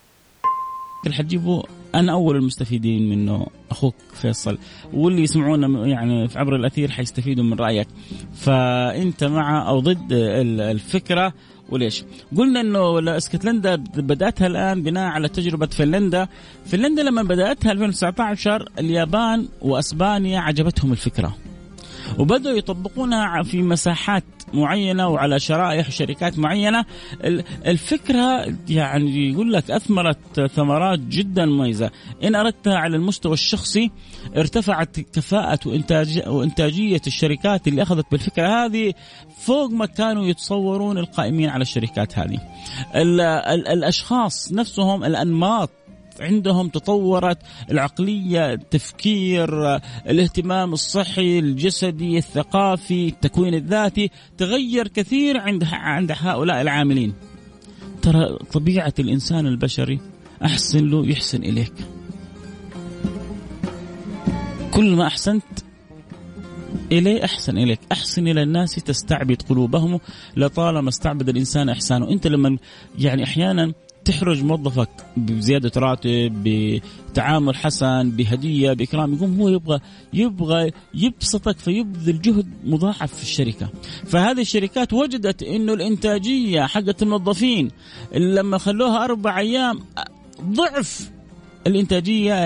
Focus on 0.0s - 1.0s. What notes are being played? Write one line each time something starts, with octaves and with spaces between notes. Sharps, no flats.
C6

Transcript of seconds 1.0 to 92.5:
اللي حتجيبه. أنا أول المستفيدين منه أخوك فيصل. واللي يسمعونا يعني في عبر الأثير حيستفيدوا من رأيك. فأنت مع أو ضد الفكرة. وليش؟ قلنا إنه اسكتلندا بدأتها الآن بناء على تجربة فنلندا، فنلندا لما بدأتها 2019 اليابان وأسبانيا عجبتهم الفكرة. وبدأوا يطبقونها في مساحات معينة وعلى شرائح شركات معينة. الفكرة يعني يقول لك أثمرت ثمرات جدا مميزة. إن أردتها على المستوى الشخصي ارتفعت كفاءة وإنتاجية الشركات اللي أخذت بالفكرة هذه فوق ما كانوا يتصورون القائمين على الشركات هذه. الأشخاص نفسهم الأنماط عندهم تطورت العقلية التفكير الاهتمام الصحي الجسدي الثقافي التكوين الذاتي تغير كثير عند عند هؤلاء العاملين. ترى طبيعة الإنسان البشري أحسن له يحسن إليك. كل ما أحسنت إليه أحسن إليك. أحسن إلى الناس تستعبد قلوبهم لطالما استعبد الإنسان إحسانه. أنت لما يعني أحيانا تحرج موظفك بزيادة راتب بتعامل حسن بهدية بإكرام يقوم هو يبغى يبغى يبسطك فيبذل جهد مضاعف في الشركة. فهذه الشركات وجدت إنه الإنتاجية حقت الموظفين لما خلوها أربع أيام ضعف الإنتاجية